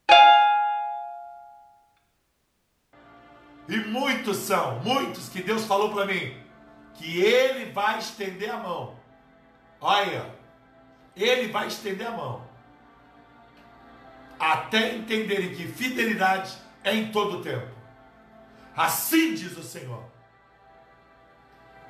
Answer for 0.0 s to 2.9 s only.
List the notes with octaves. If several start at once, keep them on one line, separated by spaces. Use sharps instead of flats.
F5 G#5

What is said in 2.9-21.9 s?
E muitos são, muitos que Deus falou para mim, que Ele vai estender a mão. Olha, Ele vai estender a mão. Até entenderem que fidelidade é em todo o tempo. Assim diz o Senhor.